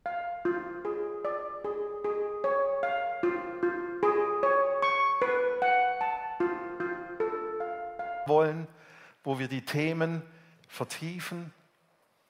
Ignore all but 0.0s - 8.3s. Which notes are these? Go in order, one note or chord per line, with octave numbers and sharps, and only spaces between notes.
F5
F4
G#4
D5
G#4
G#4
C#5
F5
F4
F4
G#4
C#5
C#6
B4
F#5
A5
F4
F4
A4
F5
F5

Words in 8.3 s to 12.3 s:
wollen, wo wir die Themen vertiefen.